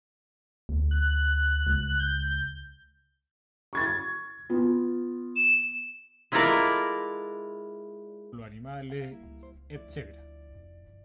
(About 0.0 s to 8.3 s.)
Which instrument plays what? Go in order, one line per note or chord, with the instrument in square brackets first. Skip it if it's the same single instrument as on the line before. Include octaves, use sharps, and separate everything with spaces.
[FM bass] D2
[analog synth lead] F#6
[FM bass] C#2
[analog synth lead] G6
[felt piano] C#6 G#6 A6
B3 F4
[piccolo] E7
[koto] G#3 E4 F4 A4 A#4 D5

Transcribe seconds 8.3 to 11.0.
los animales, etc.